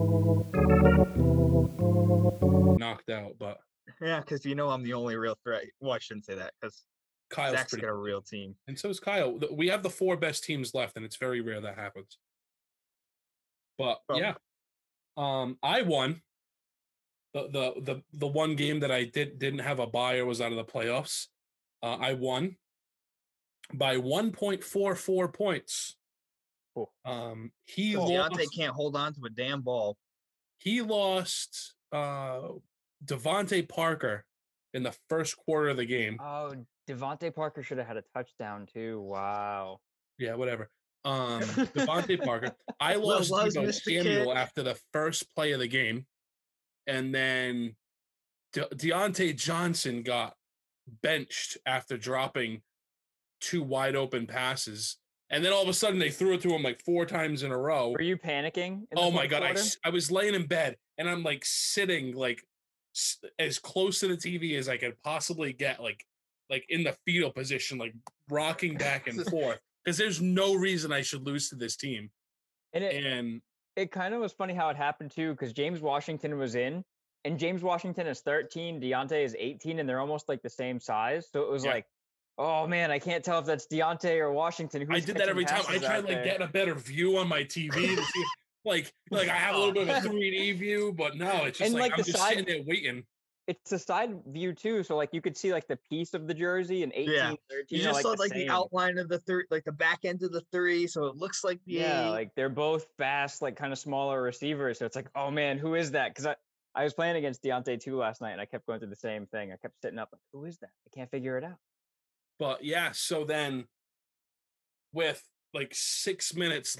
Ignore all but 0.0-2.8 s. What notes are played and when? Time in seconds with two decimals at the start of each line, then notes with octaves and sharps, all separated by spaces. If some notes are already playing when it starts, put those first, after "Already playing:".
Already playing: G#2 E3
0.53 D#2 D3 F#3 G#4
0.70 A4
0.85 A#4
1.15 E2 C3 E3
1.79 G#2 F3
2.41 F#2 D3 F#3